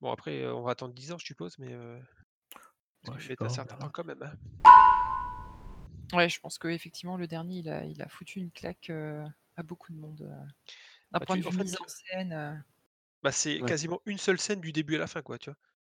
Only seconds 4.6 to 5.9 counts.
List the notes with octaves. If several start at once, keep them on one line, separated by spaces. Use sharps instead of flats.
A5 B5 C6 F#6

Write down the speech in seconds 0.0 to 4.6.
Bon, après, euh, on va attendre 10 ans, je suppose, mais euh, Ouais, ça je sais va être pas, un certain temps quand même. hein.